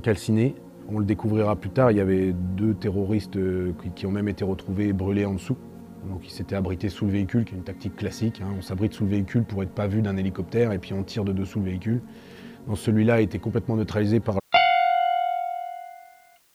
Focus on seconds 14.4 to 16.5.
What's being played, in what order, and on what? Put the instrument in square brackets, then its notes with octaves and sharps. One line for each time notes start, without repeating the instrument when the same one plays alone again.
[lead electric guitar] F5 F#5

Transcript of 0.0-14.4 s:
calciné. On le découvrira plus tard, il y avait deux terroristes euh, qui, ont même été retrouvés brûlés en dessous. Donc ils s'étaient abrités sous le véhicule, qui est une tactique classique. Hein. On s'abrite sous le véhicule pour être pas vu d'un hélicoptère et puis on tire de dessous le véhicule. celui-là a été complètement neutralisé par